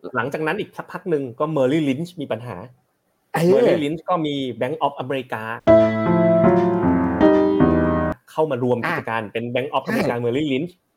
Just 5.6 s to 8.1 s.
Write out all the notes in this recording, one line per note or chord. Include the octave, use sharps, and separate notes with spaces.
A2 E4
F3
F#3 F4
F2
G3 D#4
E2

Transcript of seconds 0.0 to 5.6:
หลังจากนั้นอีกสักพักหนึ่งก็ Merrill Lynch มีปัญหา เอ Merrill Lynch ก็มี Bank of America